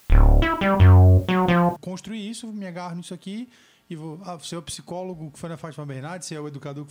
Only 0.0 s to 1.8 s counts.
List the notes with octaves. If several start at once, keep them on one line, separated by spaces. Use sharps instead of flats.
D1
E4
G3
F#2
F#3
F3